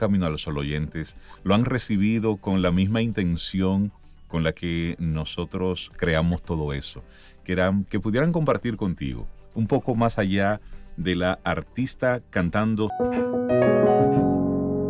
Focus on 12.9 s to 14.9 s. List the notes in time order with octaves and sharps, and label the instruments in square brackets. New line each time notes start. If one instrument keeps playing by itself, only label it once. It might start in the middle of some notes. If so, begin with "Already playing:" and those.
Already playing: [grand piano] F#5
[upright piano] B3
B3
B3
[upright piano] B2 [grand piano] D#5
[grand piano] C#5
[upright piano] G#3
[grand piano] D#5
[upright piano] G#3 [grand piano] F#5
[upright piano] C#3
F#1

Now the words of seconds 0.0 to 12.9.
Camino al Sol oyentes lo han recibido con la misma intención con la que nosotros creamos todo eso, que, eran, que pudieran compartir contigo un poco más allá de la artista cantando